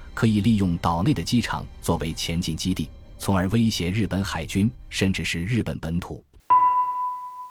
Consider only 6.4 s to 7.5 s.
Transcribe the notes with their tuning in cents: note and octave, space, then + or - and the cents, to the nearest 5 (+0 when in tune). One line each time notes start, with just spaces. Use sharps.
B5 +15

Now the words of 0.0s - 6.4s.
可以利用岛内的机场作为前进基地，从而威胁日本海军，甚至是日本本土。